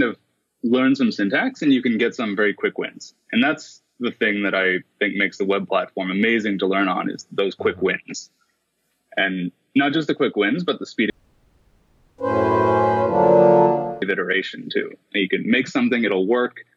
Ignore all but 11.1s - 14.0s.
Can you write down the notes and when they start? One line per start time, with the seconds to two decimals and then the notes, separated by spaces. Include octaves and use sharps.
12.21 F#2 A2 C#4 B4 C5
13.07 D3 F3 F#3 A#3 D4